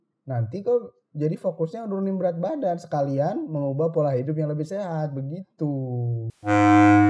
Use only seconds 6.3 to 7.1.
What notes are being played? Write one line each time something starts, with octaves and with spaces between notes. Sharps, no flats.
G#2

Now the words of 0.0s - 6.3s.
nanti kau jadi fokusnya nurunin berat badan sekalian mengubah pola hidup yang lebih sehat begitu.